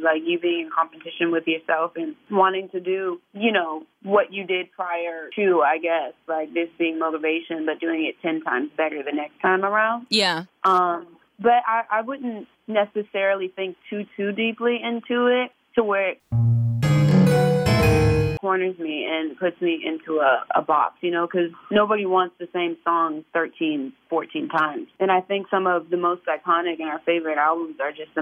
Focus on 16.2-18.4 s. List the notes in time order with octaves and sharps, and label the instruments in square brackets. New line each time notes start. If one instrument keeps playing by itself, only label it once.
[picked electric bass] A#2
[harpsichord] G#2 G#4 [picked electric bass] D3
[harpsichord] B1 F#2
B4 F#5
[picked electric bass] F#2 A#2 A3 [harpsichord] G#3 E4 A4
[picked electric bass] A1 D2 G#2 [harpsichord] D#3 G#5